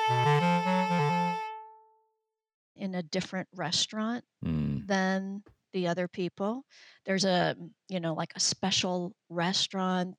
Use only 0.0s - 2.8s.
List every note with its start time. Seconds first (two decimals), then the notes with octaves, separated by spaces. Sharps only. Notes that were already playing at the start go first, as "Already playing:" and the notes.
Already playing: A4
0.09 B2
0.25 D3
0.41 F3 A4
0.66 F#3
0.90 F3
1.00 D3
1.10 F3